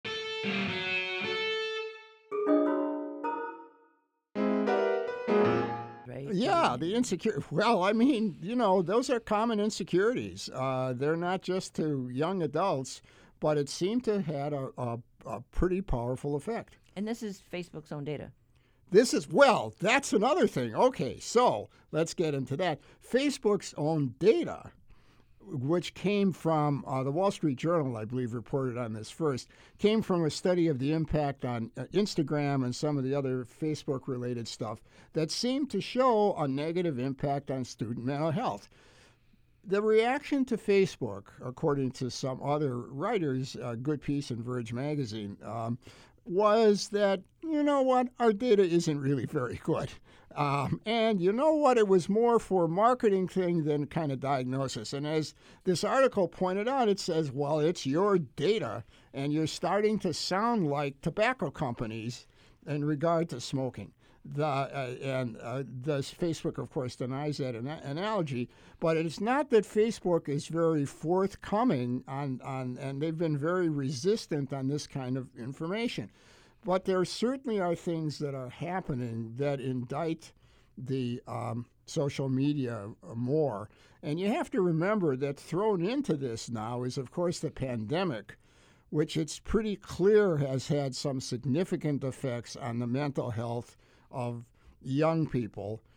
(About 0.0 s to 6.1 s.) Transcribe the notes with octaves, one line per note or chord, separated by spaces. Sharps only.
A4
G3 A#3
F#3
A4
G#4 A4
D4 F4 C#5 D#5 G5 D#6
E4 F#4 C#5 B5 E6
E4 A#4 C5 A#5 D#6
G#3 C4 E4
G4 A#4 B4 D5 E5 F#5
B4
F#3 G#3 A#3 B3 E4 G#4
F2 A#2
G#5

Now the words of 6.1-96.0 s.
right? Yeah, the insecure. Well, I mean, you know, those are common insecurities. Uh, they're not just to young adults, but it seemed to have had a, a, a pretty powerful effect. And this is Facebook's own data. This is, well, that's another thing. Okay, so let's get into that. Facebook's own data, which came from uh, the Wall Street Journal, I believe, reported on this first, came from a study of the impact on uh, Instagram and some of the other Facebook related stuff that seemed to show a negative impact on student mental health. The reaction to Facebook, according to some other writers, a good piece in Verge magazine, um, was that, you know what, our data isn't really very good. Um, and you know what, it was more for marketing thing than kind of diagnosis. And as this article pointed out, it says, well, it's your data, and you're starting to sound like tobacco companies in regard to smoking. The, uh, and uh, the Facebook, of course, denies that an- analogy. But it's not that Facebook is very forthcoming on, on, and they've been very resistant on this kind of information. But there certainly are things that are happening that indict the um, social media more. And you have to remember that thrown into this now is, of course, the pandemic, which it's pretty clear has had some significant effects on the mental health of young people,